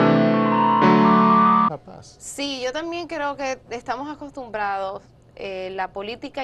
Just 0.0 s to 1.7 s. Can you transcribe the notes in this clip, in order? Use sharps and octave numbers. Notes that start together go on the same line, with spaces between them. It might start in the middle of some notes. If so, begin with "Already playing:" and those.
Already playing: C3 E3 A3 D4 G4
C#6
C6
A#5
B5
C6
D3 F#3 A3 C#6
D6
D6
D#6